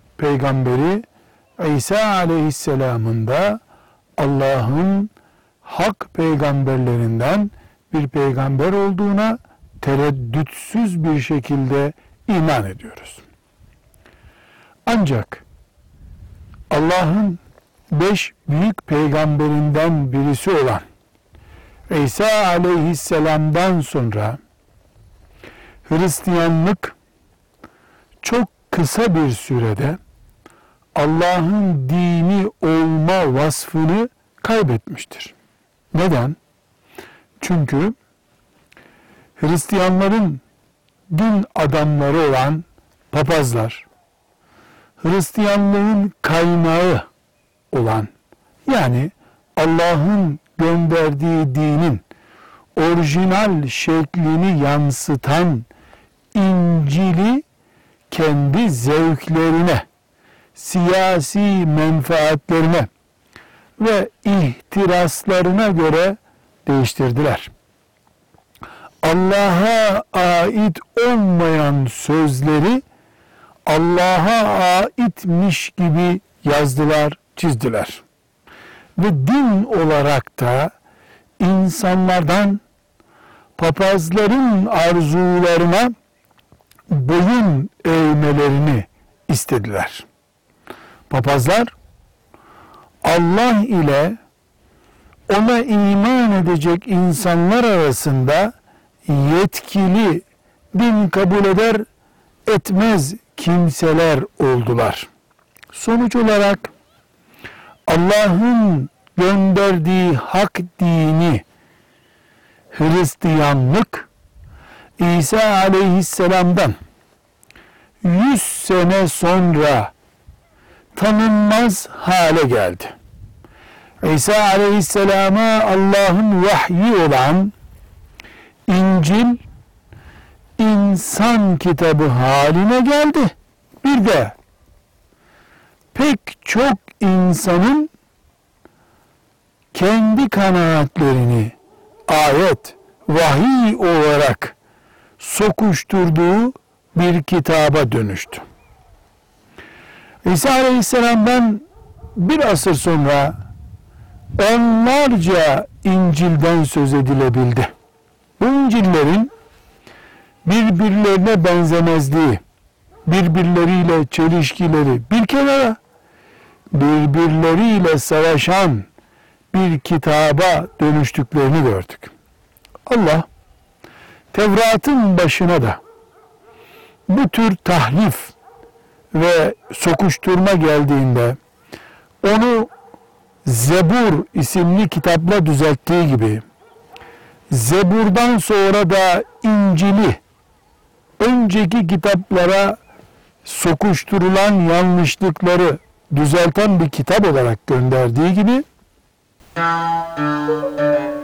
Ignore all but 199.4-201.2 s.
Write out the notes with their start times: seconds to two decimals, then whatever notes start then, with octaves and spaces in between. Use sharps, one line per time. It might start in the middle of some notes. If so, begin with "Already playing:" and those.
199.56 E3
200.17 D3
200.47 A#4
200.62 C#5
200.78 D3 D5
200.92 C#3